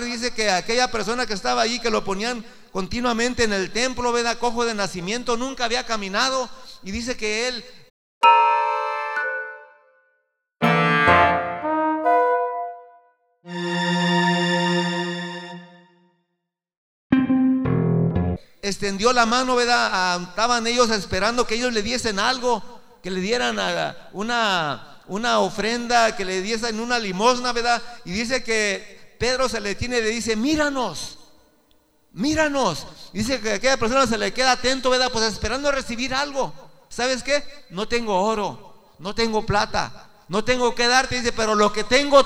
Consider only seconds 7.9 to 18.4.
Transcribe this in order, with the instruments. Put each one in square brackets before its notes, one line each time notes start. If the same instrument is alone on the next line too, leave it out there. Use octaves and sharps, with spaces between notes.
[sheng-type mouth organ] A4 C5 D5 [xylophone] A#5 E6 D#7
[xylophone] F#6
[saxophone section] D3 [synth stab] E3 A#3 E6
[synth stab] F2 A#2 E5 [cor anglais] F3
[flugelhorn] D#4
[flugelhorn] B4 [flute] F5
[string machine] F3 A#5 A6
[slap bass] C4
C4
E1
F2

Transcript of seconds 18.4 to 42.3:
extendió la mano, ¿verdad? Ah, estaban ellos esperando que ellos le diesen algo, que le dieran ah, una, una ofrenda, que le diesen una limosna, ¿verdad? Y dice que Pedro se le tiene y le dice, míranos, míranos. Dice que aquella persona se le queda atento, ¿verdad? Pues esperando recibir algo. ¿Sabes qué? No tengo oro, no tengo plata, no tengo que darte, dice, pero lo que tengo